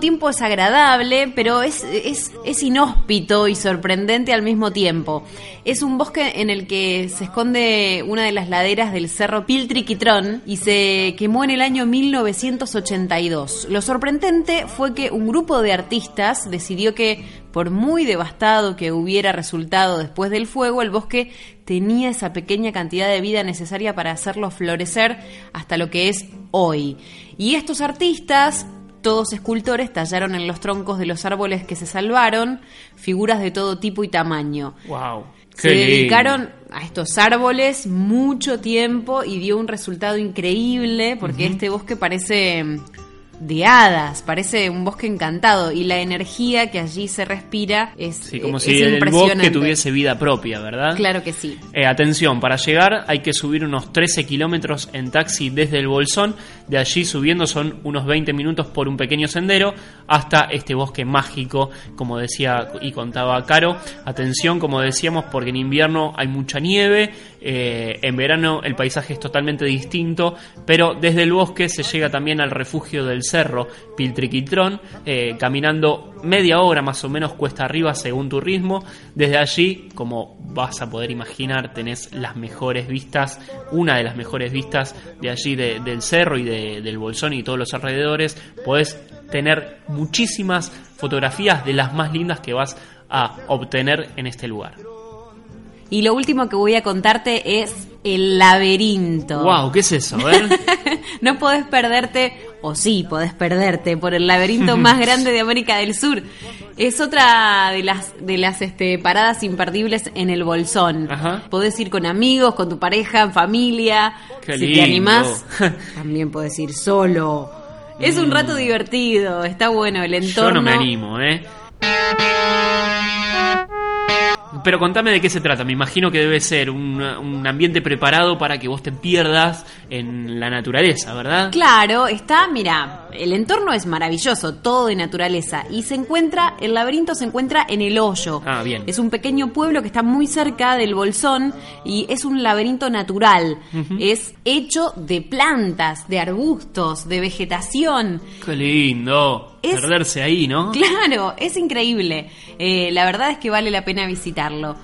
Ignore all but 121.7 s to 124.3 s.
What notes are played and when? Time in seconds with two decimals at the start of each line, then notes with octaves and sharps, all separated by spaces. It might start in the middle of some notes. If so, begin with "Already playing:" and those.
121.82 G#3 A4
122.20 G#3
123.34 F#4
123.71 G#4
124.09 G#3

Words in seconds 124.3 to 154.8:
Pero contame de qué se trata. Me imagino que debe ser un, un ambiente preparado para que vos te pierdas en la naturaleza, ¿verdad? Claro, está, mira, el entorno es maravilloso, todo de naturaleza. Y se encuentra, el laberinto se encuentra en el hoyo. Ah, bien. Es un pequeño pueblo que está muy cerca del Bolsón y es un laberinto natural. Es hecho de plantas, de arbustos, de vegetación. Qué lindo. Es- Perderse ahí, ¿no? Claro, es increíble. Eh, la verdad es que vale la pena visitarlo.